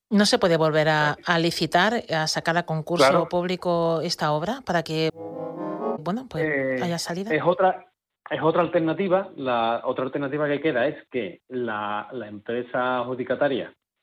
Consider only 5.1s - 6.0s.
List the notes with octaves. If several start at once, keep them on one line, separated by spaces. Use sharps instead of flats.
G#2 E3
D#3 E3 C4
D#3 F3 G3 D4 D#4 F4
F#3 A3 A#3 D4 F#4 G#4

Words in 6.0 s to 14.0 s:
bueno pues eh, haya salida? Es otra es otra alternativa. La otra alternativa que queda es que la, empresa adjudicataria